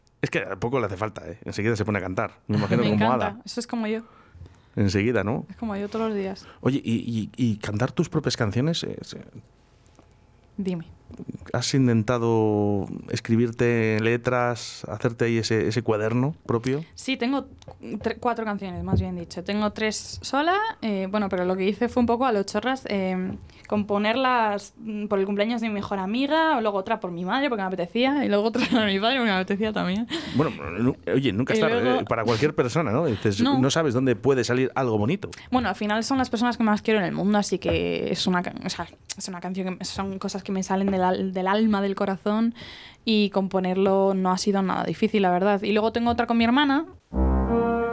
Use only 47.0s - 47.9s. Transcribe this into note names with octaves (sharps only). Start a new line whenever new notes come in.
C2
A#3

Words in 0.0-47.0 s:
Es que a poco le hace falta, ¿eh? Enseguida se pone a cantar. Me imagino Me como encanta. Ada. Eso es como yo. Enseguida, ¿no? Es como yo todos los días. Oye, y, y- y cantar tus propias canciones, es, eh, Dime. ¿Has intentado escribirte letras, hacerte ahí ese, ese cuaderno propio? Sí, tengo cuatro canciones, más bien dicho. Tengo tres sola, eh, bueno, pero lo que hice fue un poco a los chorras, eh, componerlas mm, por el cumpleaños de mi mejor amiga, o luego otra por mi madre porque me apetecía, y luego otra por mi padre porque me apetecía también. Bueno, oye, nunca Y es tarde luego- eh, para cualquier persona, ¿no? Dices, no. No. sabes dónde puede salir algo bonito. Bueno, al final son las personas que más quiero en el mundo, así que es una, o sea, es una canción que son cosas que me salen del, al- del alma, del corazón, y componerlo no ha sido nada difícil, la verdad. Y luego tengo otra con mi hermana